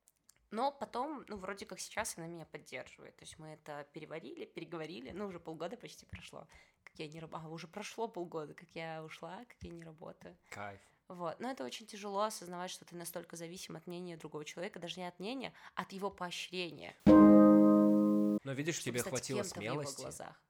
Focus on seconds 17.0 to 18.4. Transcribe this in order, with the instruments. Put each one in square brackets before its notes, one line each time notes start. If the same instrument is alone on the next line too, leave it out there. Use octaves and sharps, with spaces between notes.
[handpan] G#3 D#4 C5